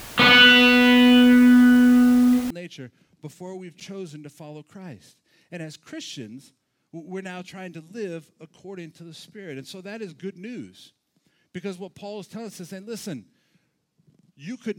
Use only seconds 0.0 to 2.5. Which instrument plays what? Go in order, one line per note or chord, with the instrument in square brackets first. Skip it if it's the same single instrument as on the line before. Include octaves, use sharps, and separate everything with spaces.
[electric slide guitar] B3 B4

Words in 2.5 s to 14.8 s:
nature before we've chosen to follow Christ. And as Christians, we're now trying to live according to the Spirit. And so that is good news. Because what Paul is telling us is saying, listen, you could